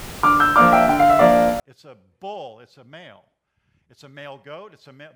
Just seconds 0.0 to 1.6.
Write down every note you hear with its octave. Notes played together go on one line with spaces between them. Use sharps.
D3 D6 F6
E6 G6
F3 A#3 D4 D6 F6
E5 G5
D3 G5
F5
E5
F3 A#3 D4 D5 F5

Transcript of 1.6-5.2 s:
It's a bull, it's a male. It's a male goat, it's a male.